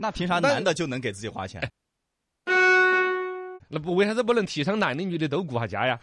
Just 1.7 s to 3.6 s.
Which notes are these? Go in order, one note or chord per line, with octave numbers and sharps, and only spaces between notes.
F#4